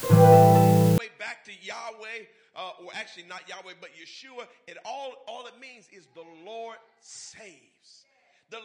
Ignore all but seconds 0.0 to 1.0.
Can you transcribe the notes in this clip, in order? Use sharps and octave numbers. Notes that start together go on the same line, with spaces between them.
C5
A2 E3 G3 B4
B4
A4
A4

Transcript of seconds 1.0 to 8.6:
way back to Yahweh, uh, or actually not Yahweh, but Yeshua? It all, all it means is the Lord saves. The